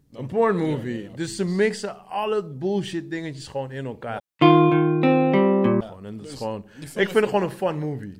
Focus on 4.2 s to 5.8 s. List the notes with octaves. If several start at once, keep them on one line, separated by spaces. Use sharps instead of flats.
D#3 F4
D#3
C4
G3
A#2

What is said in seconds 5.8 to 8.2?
Ja. Gewoon. En dat is Dus gewoon, ik vind het gewoon een fun movie.